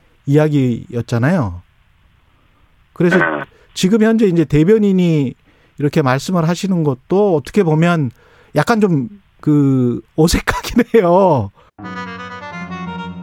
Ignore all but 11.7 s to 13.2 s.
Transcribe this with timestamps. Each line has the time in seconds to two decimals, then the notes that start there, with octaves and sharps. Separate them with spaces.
11.78 G#2
11.83 F#2 B3
11.95 B3
12.06 A#3
12.18 B3
12.30 B3
12.41 D4
12.52 F2 F4
12.61 F#2
12.69 F2 F#4
12.87 F#2 A#4
12.98 A#4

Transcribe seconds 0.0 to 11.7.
이야기였잖아요. 그래서 네. 지금 현재 이제 대변인이 이렇게 말씀을 하시는 것도 어떻게 보면 약간 좀 그 어색하긴 해요.